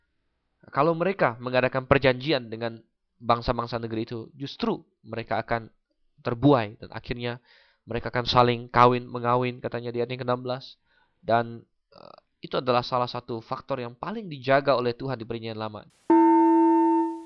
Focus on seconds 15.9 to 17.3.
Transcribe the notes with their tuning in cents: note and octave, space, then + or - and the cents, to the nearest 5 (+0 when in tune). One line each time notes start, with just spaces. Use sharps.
E4 +0 A5 +45